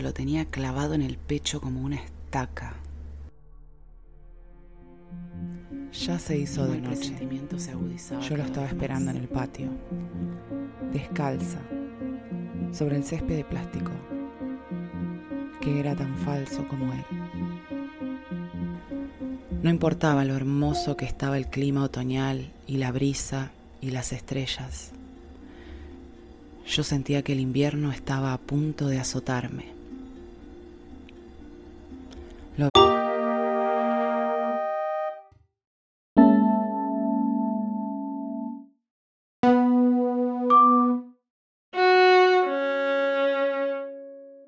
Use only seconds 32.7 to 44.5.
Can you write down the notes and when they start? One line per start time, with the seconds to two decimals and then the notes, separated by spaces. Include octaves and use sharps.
32.75 A#3 G4 D#5 G5 A#5 D6
36.17 G#3 A#3 C#4 E5 A5
39.43 B3
40.50 D6
41.75 F#4
42.47 C#4